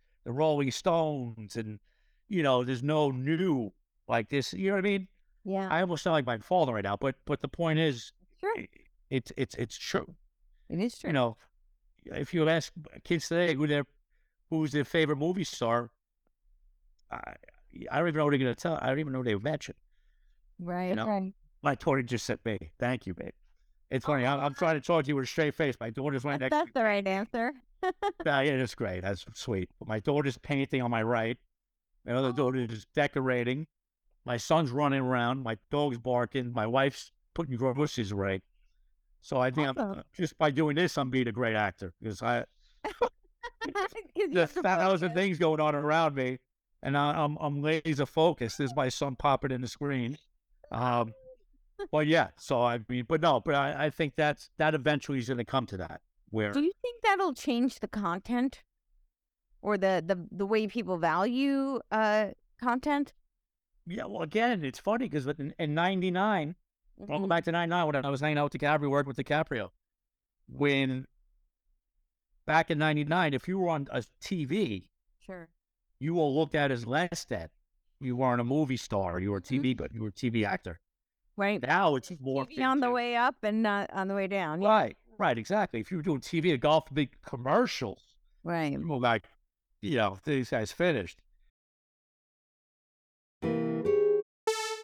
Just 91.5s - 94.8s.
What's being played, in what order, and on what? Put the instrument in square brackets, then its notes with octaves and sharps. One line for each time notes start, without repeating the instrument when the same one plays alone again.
[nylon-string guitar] C3 E3 A#3
[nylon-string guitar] G4 C#5 [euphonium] G#4
[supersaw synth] A4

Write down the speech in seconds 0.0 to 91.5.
the Rolling Stones, and you know, there's no new like this. You know what I mean? Yeah. I almost sound like my father right now, but but the point is, Sure. it's it's it's true. It is true. You know, if you ask kids today who their who's their favorite movie star, I I don't even know what they're gonna tell. I don't even know what they would mention. right. know, right. My daughter just said me. Thank you, babe. It's funny. I'm, I'm trying to talk to you with a straight face. My daughter's right next. That's the right answer. Uh, yeah, that's great. That's sweet. But my daughter's painting on my right. My other daughter is decorating. My son's running around. My dog's barking. My wife's putting groceries away. So I think I'm, Awesome. just by doing this, I'm being a great actor because I there's of things going on around me, and I, I'm I'm laser focused. There's my son popping in the screen. Um, but yeah, so I mean, but no, but I, I think that's that eventually is going to come to that where Do you think that'll change the content or the the the way people value uh content? yeah. Well, again, it's funny because in, in '99, I'll go Mhm. back to '99 when I was hanging out with DiCaprio, working with DiCaprio. When back in '99, if you were on a TV, Sure. you were looked at as less than. You weren't a movie star. You were a TV, but you were a TV actor. Right. Now it's more on the way up and not on the way down. Yeah. Right, right, exactly. If you were doing TV, a golf big commercials, Right. you like, you know, these guys finished.